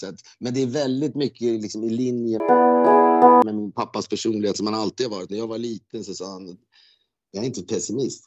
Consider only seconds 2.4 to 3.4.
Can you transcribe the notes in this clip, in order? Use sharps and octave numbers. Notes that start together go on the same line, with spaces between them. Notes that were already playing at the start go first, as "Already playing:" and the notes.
Already playing: E4 G#4 D5
B3
E4 G#4 D5
B3